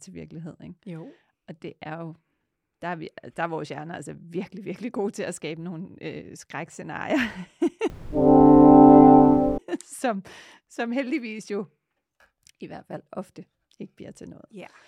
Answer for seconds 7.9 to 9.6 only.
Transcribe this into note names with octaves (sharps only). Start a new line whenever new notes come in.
D3 G3 C4 D4